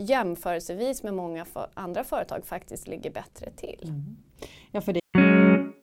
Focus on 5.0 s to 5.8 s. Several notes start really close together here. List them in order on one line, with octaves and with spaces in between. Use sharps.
F#3 C#4 G#3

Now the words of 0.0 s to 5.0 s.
jämförelsevis med många för, andra företag faktiskt ligger bättre till. Mm. Ja, för det